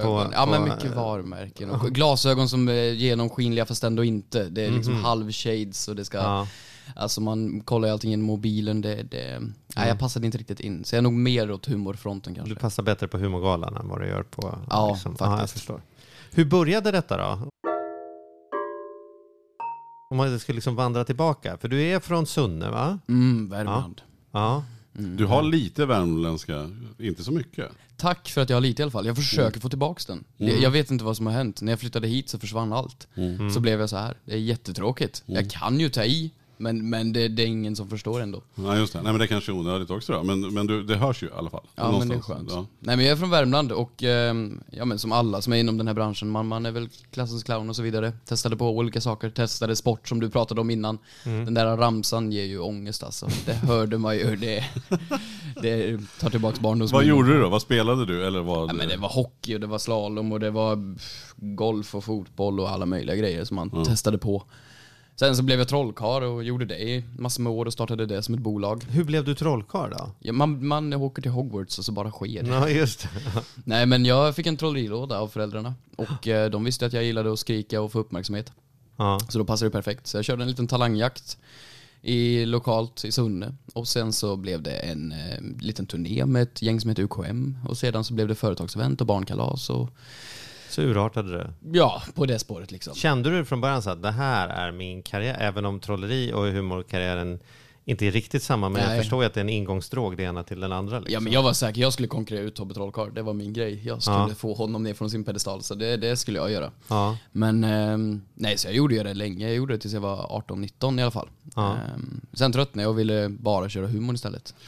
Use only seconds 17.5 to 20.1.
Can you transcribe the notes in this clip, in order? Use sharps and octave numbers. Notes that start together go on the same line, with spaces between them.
E4 G#4 B4 D#5 F5
F4 G4 G#4 D5 C6
A#5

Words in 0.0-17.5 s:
glasögon. Ja på, men mycket varumärken. Och glasögon som är genomskinliga fast ändå inte. Det är liksom halvshades och det ska... Ja. Alltså man kollar ju allting genom mobilen. Det, det, Nej jag passade inte riktigt in. Så jag är nog mer åt humorfronten kanske. Du passar bättre på humorgalan än vad du gör på... Ja, liksom. faktiskt. jag förstår. Hur började detta då?